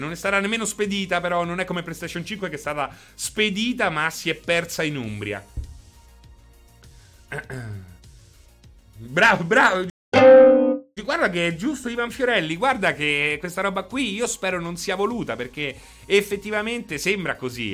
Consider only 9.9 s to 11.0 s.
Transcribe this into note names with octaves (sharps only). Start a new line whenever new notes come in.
B3 C4 D4